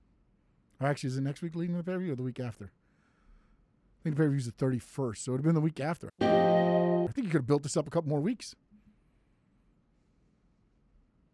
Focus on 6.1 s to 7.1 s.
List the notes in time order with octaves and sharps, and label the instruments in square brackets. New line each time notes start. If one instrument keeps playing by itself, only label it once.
[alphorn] F3 [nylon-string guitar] G4 [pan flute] D#5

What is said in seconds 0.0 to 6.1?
Or actually, is it next week leading the pay per view or the week after? I think the pay per view is the 31st, so it would have been the week after.